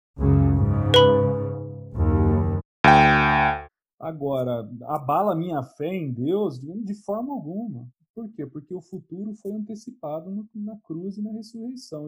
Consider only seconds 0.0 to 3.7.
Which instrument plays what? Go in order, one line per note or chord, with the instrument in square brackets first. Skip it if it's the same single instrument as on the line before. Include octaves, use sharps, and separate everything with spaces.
[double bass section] C#2 F#2 C#3
G#2 C#3
[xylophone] B4 B5
[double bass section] F#1 D#2
[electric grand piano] D2 G5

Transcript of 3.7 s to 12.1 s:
Agora, abala minha fé em Deus de forma alguma. Por quê? Porque o futuro foi antecipado no, na cruz e na ressurreição.